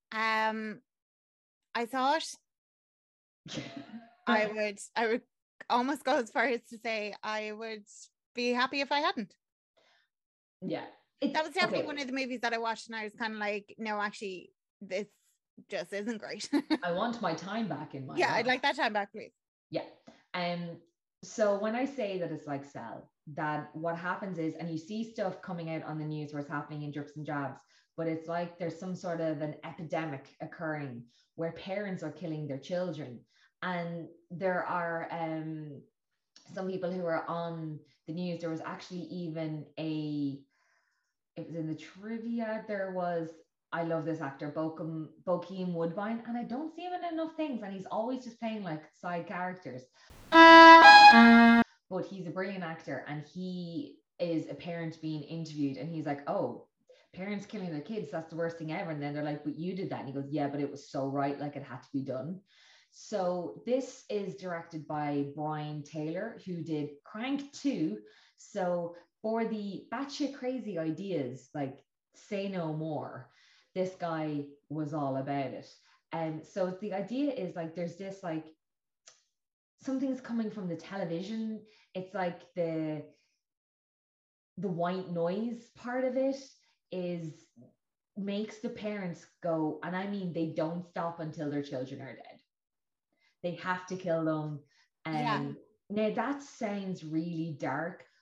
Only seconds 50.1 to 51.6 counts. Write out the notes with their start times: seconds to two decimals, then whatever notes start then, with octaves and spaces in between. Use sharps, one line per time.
50.34 E4
50.83 G#5
51.14 A#3